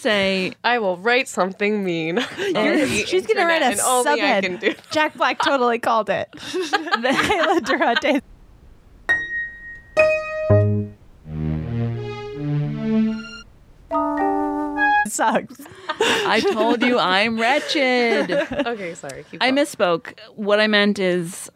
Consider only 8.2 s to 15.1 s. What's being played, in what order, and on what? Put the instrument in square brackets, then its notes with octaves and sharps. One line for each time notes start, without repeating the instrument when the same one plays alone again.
[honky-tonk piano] A#6
D#5 D#7
[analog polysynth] G#2 G#3
[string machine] D#2
A#2
G#4
D3
A3
F6
[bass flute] D4 [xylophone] E5 A#5 D#6
[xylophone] G4 G5 A#6
[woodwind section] G#5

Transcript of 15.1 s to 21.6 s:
sucks. I told you I'm wretched. Okay, sorry. Keep I going. misspoke. What I meant is,